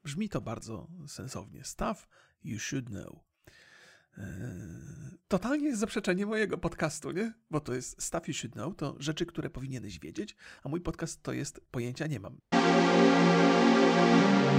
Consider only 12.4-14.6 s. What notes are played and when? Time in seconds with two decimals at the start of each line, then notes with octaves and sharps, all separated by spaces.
12.52 F3 A#3 C#4 G4
14.18 C#3 G3 A#3